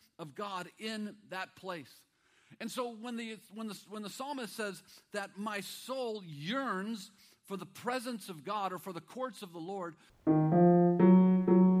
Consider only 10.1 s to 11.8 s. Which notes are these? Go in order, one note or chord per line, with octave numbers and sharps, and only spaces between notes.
D#3
F3
F#3
F#3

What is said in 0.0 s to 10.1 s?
of God in that place. And so when the, when the, when the psalmist says that my soul yearns for the presence of God or for the courts of the Lord,